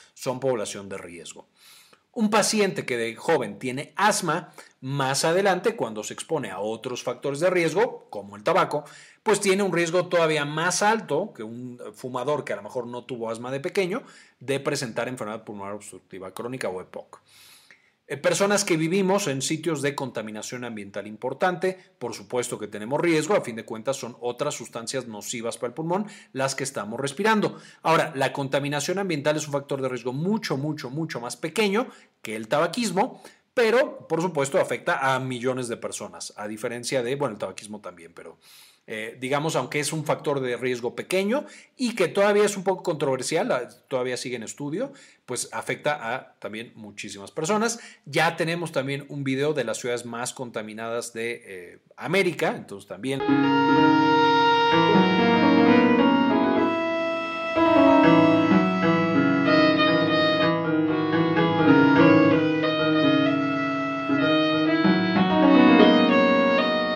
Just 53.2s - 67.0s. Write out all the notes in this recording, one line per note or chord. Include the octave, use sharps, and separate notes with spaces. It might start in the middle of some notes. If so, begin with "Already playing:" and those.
Already playing: D#3 G#4
C#3
A#4
C#3
D#3
E3
G#3
F#3
A#3
D#4
C#4
A#3
B3 B4
C#4 A#4
E4 G#4
F#4
E4
E5
E4
D#4
C#4
D#4
E3
F#3
E3
C#3
D#3 D#5
D#5
E3
D#3
D#5
E3
D#3
D#3 F#4
E3
E3 G#4
D#3
C#3 A#4
E3
D#3 C#5
D#3 B4
D#5
D#3
D#5
C#3
E5
C#3
D#3 D#5
D#3
E4
F#3
F#3 F#4
D#4
C#4
F#4
B3
A#3
G#3 D#5
C#5
D#5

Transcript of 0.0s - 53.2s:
Son población de riesgo. Un paciente que de joven tiene asma, más adelante, cuando se expone a otros factores de riesgo, como el tabaco, pues tiene un riesgo todavía más alto que un fumador que a lo mejor no tuvo asma de pequeño, de presentar enfermedad pulmonar obstructiva crónica o EPOC. Eh, personas que vivimos en sitios de contaminación ambiental importante, por supuesto que tenemos riesgo, a fin de cuentas son otras sustancias nocivas para el pulmón las que estamos respirando. Ahora, la contaminación ambiental es un factor de riesgo mucho, mucho, mucho más pequeño que el tabaquismo, pero por supuesto afecta a millones de personas, a diferencia de, bueno, el tabaquismo también, pero eh, digamos, aunque es un factor de riesgo pequeño y que todavía es un poco controversial, todavía sigue en estudio, pues afecta a también muchísimas personas. Ya tenemos también un video de las ciudades más contaminadas de eh, América, entonces también